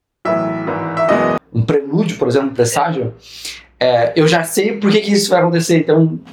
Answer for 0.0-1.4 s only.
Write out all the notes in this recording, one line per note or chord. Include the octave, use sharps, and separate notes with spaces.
B1 A2 E3 E5
G#1 G#2 E3
E5
F#1 E2 B2 G#3 D#5